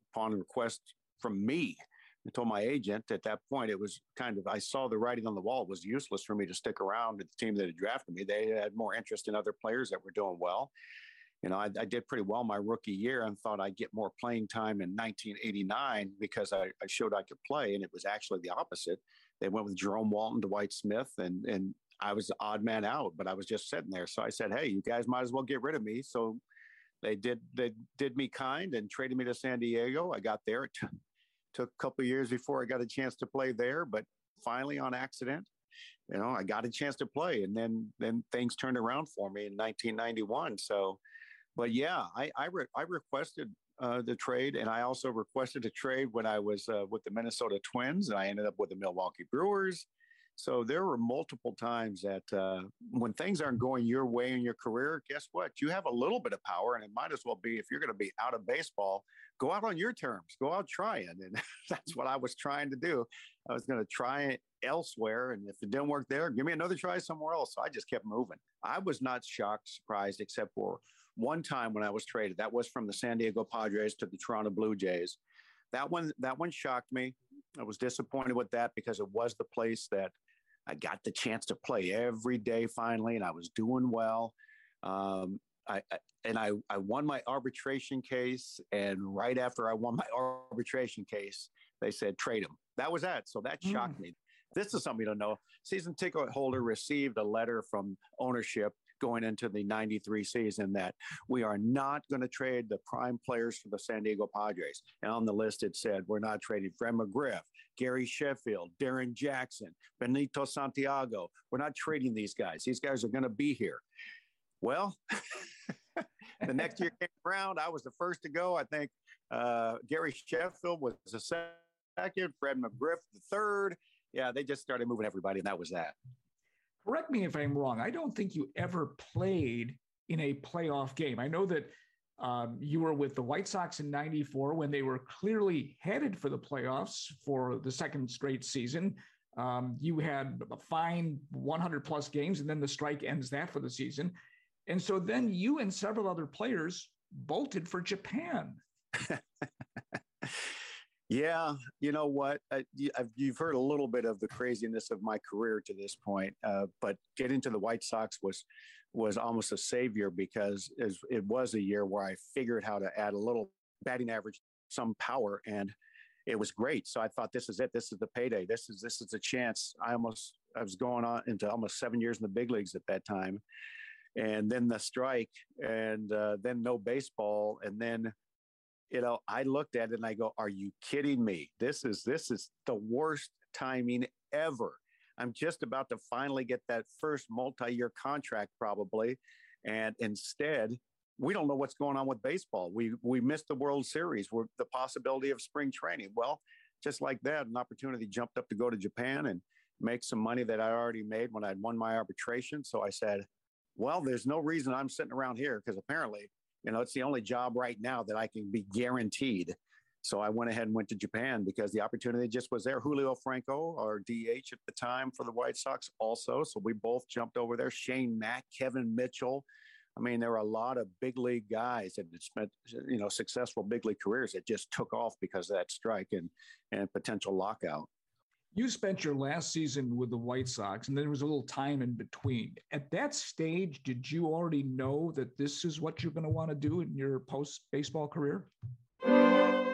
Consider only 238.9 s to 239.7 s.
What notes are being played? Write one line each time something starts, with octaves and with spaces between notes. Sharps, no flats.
G3 B3 D4 C5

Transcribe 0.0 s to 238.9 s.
upon request from me I told my agent at that point, it was kind of, I saw the writing on the wall. It was useless for me to stick around at the team that had drafted me. They had more interest in other players that were doing well. You know, I, I did pretty well my rookie year and thought I'd get more playing time in 1989 because I, I showed I could play. And it was actually the opposite. They went with Jerome Walton, Dwight Smith, and, and I was the odd man out, but I was just sitting there. So I said, Hey, you guys might as well get rid of me. So they did, they did me kind and traded me to San Diego. I got there. Took a couple years before I got a chance to play there, but finally on accident, you know, I got a chance to play, and then then things turned around for me in 1991. So, but yeah, I I, re- I requested uh, the trade, and I also requested a trade when I was uh, with the Minnesota Twins, and I ended up with the Milwaukee Brewers. So there were multiple times that uh, when things aren't going your way in your career, guess what? You have a little bit of power, and it might as well be if you're going to be out of baseball, go out on your terms, go out trying. And that's what I was trying to do. I was going to try it elsewhere. And if it didn't work there, give me another try somewhere else. So I just kept moving. I was not shocked, surprised, except for one time when I was traded. That was from the San Diego Padres to the Toronto Blue Jays. That one, that one shocked me. I was disappointed with that because it was the place that I got the chance to play every day finally, and I was doing well. Um, I, I, and I, I won my arbitration case. And right after I won my arbitration case, they said trade him. That was that. So that shocked mm. me. This is something you don't know. Season ticket holder received a letter from ownership going into the 93 season that we are not going to trade the prime players for the San Diego Padres. And on the list, it said we're not trading Fred McGriff, Gary Sheffield, Darrin Jackson, Benito Santiago. We're not trading these guys. These guys are going to be here. Well, the next year came around. I was the first to go. I think uh, Gary Sheffield was the second, Fred McGriff the third. Yeah, they just started moving everybody, and that was that. Correct me if I'm wrong. I don't think you ever played in a playoff game. I know that um, you were with the White Sox in 94 when they were clearly headed for the playoffs for the second straight season. Um, you had a fine 100 plus games, and then the strike ends that for the season. And so then you and several other players bolted for Japan. yeah, you know what? I, you've heard a little bit of the craziness of my career to this point, uh, but getting to the White Sox was was almost a savior because it was a year where I figured how to add a little batting average, some power, and it was great. So I thought, this is it. This is the payday. This is this is a chance. I almost I was going on into almost seven years in the big leagues at that time and then the strike and uh, then no baseball and then you know i looked at it and i go are you kidding me? This is this is the worst timing ever. I'm just about to finally get that first multi-year contract probably. And instead we don't know what's going on with baseball. We we missed the world series we're the possibility of spring training. Well just like that an opportunity jumped up to go to japan and make some money that i already made when i'd won my arbitration. So i said well, there's no reason I'm sitting around here because apparently, you know, it's the only job right now that I can be guaranteed. So I went ahead and went to Japan because the opportunity just was there. Julio Franco, our DH at the time for the White Sox, also. So we both jumped over there. Shane Mack, Kevin Mitchell. I mean, there were a lot of big league guys that had spent, you know, successful big league careers that just took off because of that strike and and potential lockout you spent your last season with the White Sox, and then there was a little time in between. At that stage, did you already know that this is what you're going to want to do in your post baseball career?